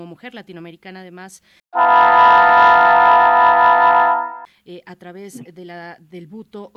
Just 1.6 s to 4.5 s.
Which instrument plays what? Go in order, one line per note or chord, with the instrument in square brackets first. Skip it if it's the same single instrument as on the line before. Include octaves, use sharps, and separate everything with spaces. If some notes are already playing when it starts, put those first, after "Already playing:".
[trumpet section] B3 E4 F5 A5 A#5